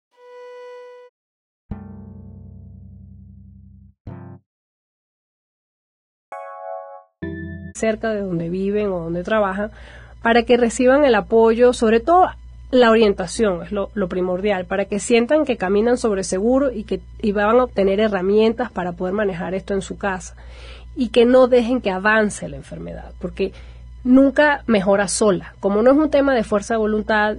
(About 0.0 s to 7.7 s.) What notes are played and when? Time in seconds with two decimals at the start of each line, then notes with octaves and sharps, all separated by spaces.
0.18 B4
1.71 C2 F#2 G3 A3
4.07 G2 C3 F3
6.32 C#5 E5 F#5 G#5 C#6
7.22 F2 D#3 E3 G3 E4 A6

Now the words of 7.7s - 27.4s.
cerca de donde viven o donde trabajan, para que reciban el apoyo, sobre todo la orientación es lo, primordial, para que sientan que caminan sobre seguro y que y van a obtener herramientas para poder manejar esto en su casa. Y que no dejen que avance la enfermedad, porque nunca mejora sola. Como no es un tema de fuerza de voluntad